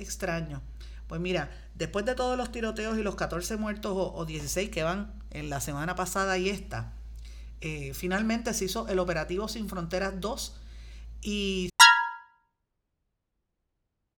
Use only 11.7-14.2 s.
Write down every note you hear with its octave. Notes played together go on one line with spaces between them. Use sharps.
A#5 B5 F6 G#6